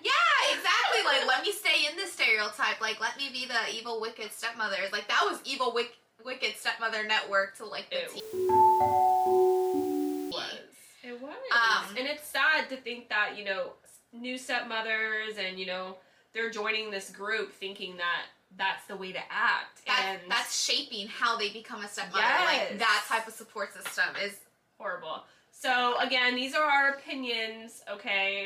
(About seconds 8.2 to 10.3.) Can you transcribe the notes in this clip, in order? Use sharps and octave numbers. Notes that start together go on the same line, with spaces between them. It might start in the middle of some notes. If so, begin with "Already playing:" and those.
Already playing: A4
F#4
A5
D5 F#5
F#4
D4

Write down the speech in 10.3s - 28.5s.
was. It was. Um, and it's sad to think that, you know, new stepmothers and, you know, they're joining this group thinking that that's the way to act. That, and that's shaping how they become a stepmother. Yes. Like that type of support system is horrible. So again, these are our opinions, okay?